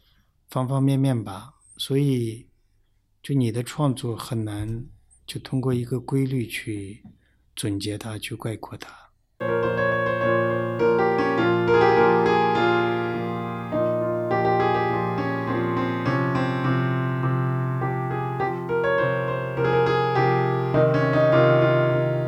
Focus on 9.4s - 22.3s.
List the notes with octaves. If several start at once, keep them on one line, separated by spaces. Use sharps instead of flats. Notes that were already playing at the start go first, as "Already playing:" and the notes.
Already playing: A#2 F3 C5 C#5
A#4
A#2 F3 C5
C#5
C#5
C5
A#2 F3 C#5
C5
A#2 F3 A#4
G4
C#4
A#2 F3 F4
A#4
G#4
G4
G#4
A#2 F3 A#4
G#4
A#2 F3 F4
A#2 F3
A#2 F3 D#4
F4
A#2 F3 G4
G4
G#4
G4
A#2 F3
C#4
A#2 F3 C4
C4
C3 F3 C#4
C4
C3 F3 C4
C3 F3
C3 F3 G4
G#4
C3 F3 G4
A#4
C#5
C3 F3 C5
C5
C3 F3 A#4
G#4
A#4
G#4
C3 F3 G4
C3 D#3 D#4
C#4
D#4
C3 D#3 F4
F4
C3 D#3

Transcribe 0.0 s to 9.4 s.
方方面面吧。所以，就你的创作很难就通过一个规律去总结它、去概括它。